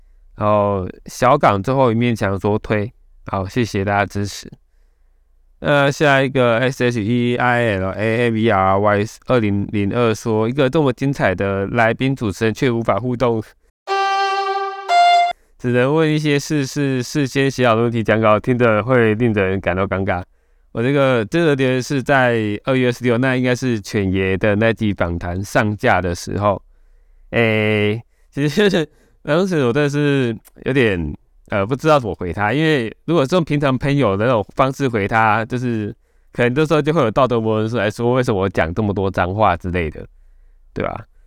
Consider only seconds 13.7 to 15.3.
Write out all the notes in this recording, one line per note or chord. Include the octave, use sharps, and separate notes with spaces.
G4
F5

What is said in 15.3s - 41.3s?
只能问一些事事事先写好的问题讲稿，听着会令人感到尴尬。我这个这个留言是在二月十六，那应该是犬爷的那集访谈上架的时候。诶，其实当时我真的是有点呃不知道怎么回他，因为如果用平常朋友的那种方式回他，就是。可能这时候就会有道德模式来说，为什么我讲这么多脏话之类的，对吧？